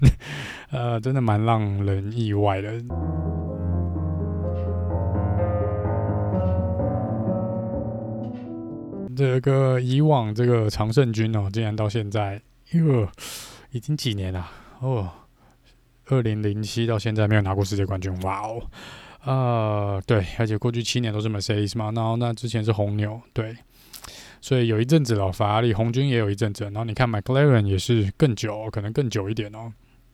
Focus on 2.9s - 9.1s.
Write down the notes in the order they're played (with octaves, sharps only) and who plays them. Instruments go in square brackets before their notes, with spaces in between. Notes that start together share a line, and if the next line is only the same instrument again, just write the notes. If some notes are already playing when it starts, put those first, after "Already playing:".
Already playing: [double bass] E2 [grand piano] C4 F4
[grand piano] D#3
G#3
[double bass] F2 [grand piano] C4
[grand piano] F4
[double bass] F2 [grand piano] D#3
[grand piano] G#3
F3
G#3
G#1
G#2
F3
G#3
G#1
G#2
[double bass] F2 [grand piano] F#3
[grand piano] A#3
[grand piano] A#1 [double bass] F#2
[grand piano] A2
F#3
A#3
A#1
A2
B3
E4
D3
G3